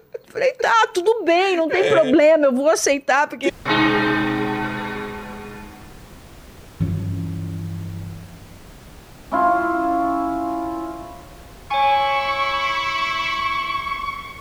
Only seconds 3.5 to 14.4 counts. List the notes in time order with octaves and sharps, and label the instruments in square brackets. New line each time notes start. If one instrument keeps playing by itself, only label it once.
[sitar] B2 G#3 D#4
[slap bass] G2 E3 F3 C#4
[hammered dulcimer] C#4 E4 F4
[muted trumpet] E4 [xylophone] C#5 G#5 [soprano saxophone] C#6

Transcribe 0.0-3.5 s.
Falei, tá, tudo bem, não tem problema, eu vou aceitar, porque É.